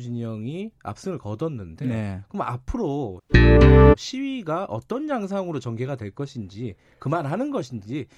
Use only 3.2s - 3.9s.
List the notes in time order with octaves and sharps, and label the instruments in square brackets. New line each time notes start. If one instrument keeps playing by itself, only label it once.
[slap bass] A#1 A#2 [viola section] D3 G3 D4 A4
[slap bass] C2 C3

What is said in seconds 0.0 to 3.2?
진영이 압승을 거뒀는데 네. 그럼 앞으로